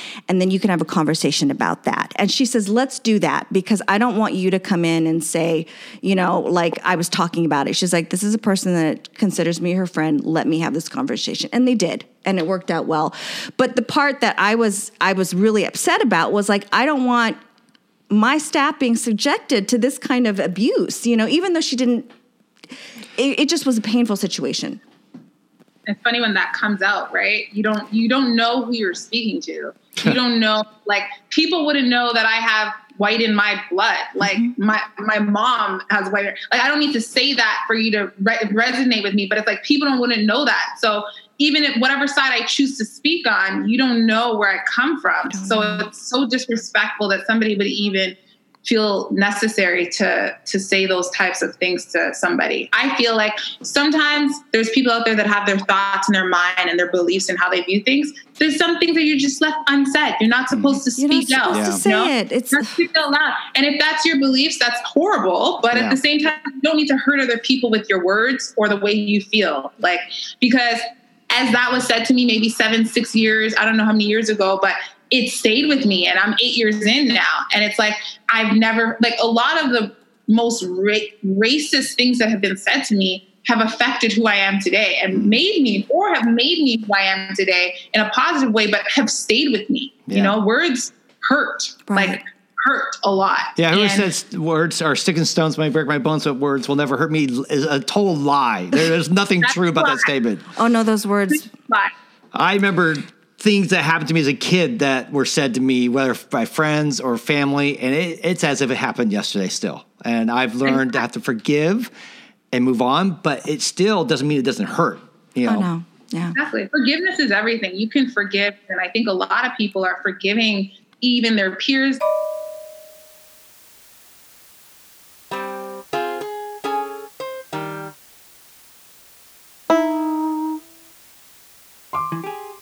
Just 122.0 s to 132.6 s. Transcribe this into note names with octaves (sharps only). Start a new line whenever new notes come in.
D5 D#5 B5 D6
G3 C4
C4 F4 G#4 C5
G#4
C#4 G#4 A4 G#5
C5
D#3 G3
D#4 E4
C6 D6
E3
G4 G#4